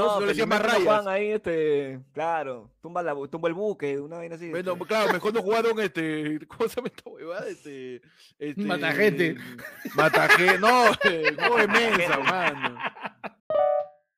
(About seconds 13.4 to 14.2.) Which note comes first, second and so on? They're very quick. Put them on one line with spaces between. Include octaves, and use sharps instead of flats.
D#5 D5 F#5